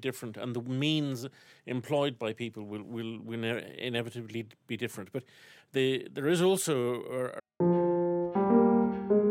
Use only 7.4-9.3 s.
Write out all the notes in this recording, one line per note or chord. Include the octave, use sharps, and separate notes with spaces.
F3
G3
A#3
G#3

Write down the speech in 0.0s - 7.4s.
different, and the means employed by people will, will, will inevitably be different. But the, there is also a,